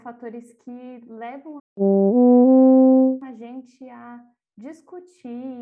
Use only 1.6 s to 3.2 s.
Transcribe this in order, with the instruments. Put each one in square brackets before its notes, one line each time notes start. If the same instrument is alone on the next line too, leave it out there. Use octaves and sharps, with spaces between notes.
[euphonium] G3
B3
C4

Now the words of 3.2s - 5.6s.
a gente a discutir